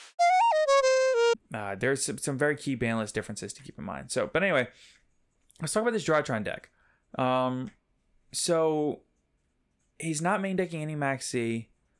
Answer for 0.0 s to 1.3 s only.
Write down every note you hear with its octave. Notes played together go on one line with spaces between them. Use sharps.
F5
F#5
A#5
D#5
C#5
C5
A#4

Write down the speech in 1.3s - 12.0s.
uh, there's some, some very key ban list differences to keep in mind. So, but anyway, let's talk about this Drytron deck. Um, so he's not main decking any Max C.